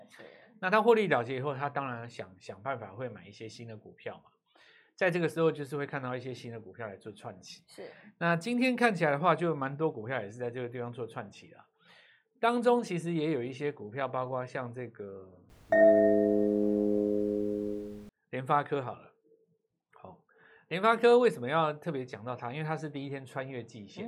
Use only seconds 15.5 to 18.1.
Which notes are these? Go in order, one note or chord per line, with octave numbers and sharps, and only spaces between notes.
G#2 E5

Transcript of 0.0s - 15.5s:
对。那他获利了结以后，他当然想想办法会买一些新的股票嘛。在这个时候，就是会看到一些新的股票来做串起。是。那今天看起来的话，就蛮多股票也是在这个地方做串起了。当中其实也有一些股票，包括像这个